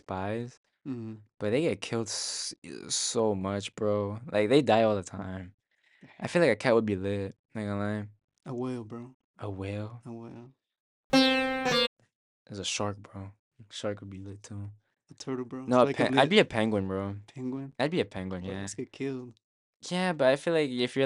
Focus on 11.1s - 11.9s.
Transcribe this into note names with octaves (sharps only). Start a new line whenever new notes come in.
C4
B3
A#3